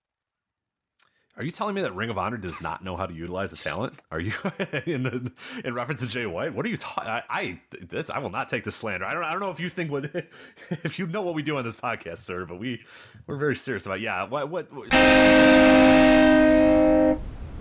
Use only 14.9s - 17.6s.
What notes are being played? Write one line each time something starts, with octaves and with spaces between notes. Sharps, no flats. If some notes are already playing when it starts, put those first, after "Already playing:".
C4 D#4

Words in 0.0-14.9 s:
Are you telling me that Ring of Honor does not know how to utilize the talent? Are you in the, in reference to Jay White? What are you talking? I, I this I will not take the slander. I don't I don't know if you think what if you know what we do on this podcast, sir, but we we're very serious about. Yeah, what what?